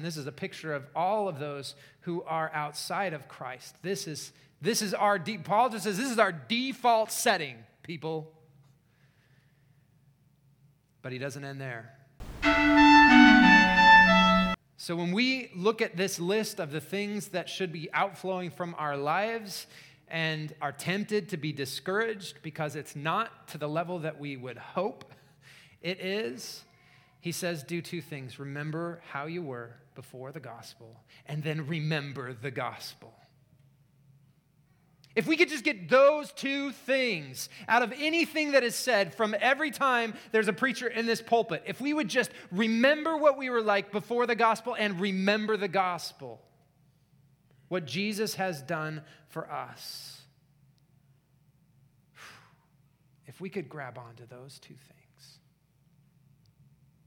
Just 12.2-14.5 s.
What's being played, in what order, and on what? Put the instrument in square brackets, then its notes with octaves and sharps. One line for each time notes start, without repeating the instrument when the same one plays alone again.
[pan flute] D4 [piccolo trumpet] E5
[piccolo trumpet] A5
[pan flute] B3 [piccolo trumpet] F#5
[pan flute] A3
[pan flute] F#3 [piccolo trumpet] A5
[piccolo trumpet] A5
E5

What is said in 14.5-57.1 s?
So when we look at this list of the things that should be outflowing from our lives, and are tempted to be discouraged because it's not to the level that we would hope it is, he says, do two things. Remember how you were before the gospel, and then remember the gospel. If we could just get those two things out of anything that is said from every time there's a preacher in this pulpit, if we would just remember what we were like before the gospel and remember the gospel, what Jesus has done for us. If we could grab onto those two things,